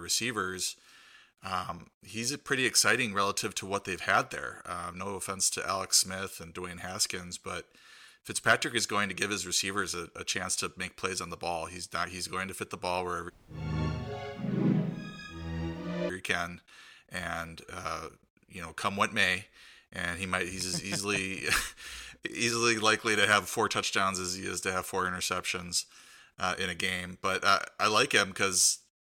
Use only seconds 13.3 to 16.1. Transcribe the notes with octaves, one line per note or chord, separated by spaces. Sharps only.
D#2 G#2 B2 A5 C#6 F6
G#4 C#5 F5 F#5
C3 D#3 E3 F#3 G#3 B3
D#6 G#6
E2 E3 A#5
F3 D4 B4 D5 D#5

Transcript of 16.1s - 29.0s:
he can, and uh, you know, come what may. And he might. He's as easily, easily likely to have four touchdowns as he is to have four interceptions uh, in a game. But uh, I like him because